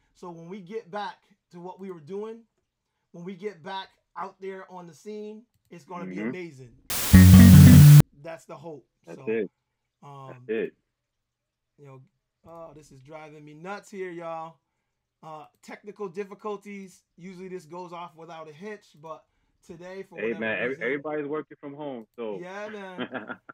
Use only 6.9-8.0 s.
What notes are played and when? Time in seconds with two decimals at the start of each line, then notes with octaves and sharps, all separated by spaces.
7.13 F#2 F#3
7.33 F#2
7.39 A#3
7.53 D3
7.66 B3
7.73 D3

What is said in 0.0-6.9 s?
So when we get back to what we were doing, when we get back out there on the scene, it's going to mm-hmm. be amazing.